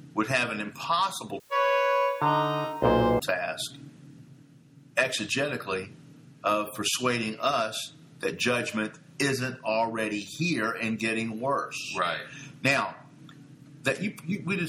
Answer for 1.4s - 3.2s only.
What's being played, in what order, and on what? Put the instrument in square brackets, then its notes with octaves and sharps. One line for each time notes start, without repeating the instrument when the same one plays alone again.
[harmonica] B4 C#5
[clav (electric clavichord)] D3 [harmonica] D#4 A#5
[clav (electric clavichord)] B1 A#2 [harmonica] C5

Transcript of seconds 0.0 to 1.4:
would have an impossible